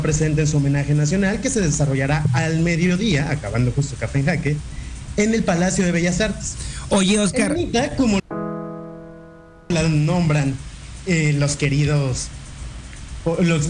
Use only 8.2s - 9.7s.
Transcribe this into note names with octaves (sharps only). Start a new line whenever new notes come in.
E3 G#3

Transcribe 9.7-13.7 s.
la nombran eh, los queridos, los,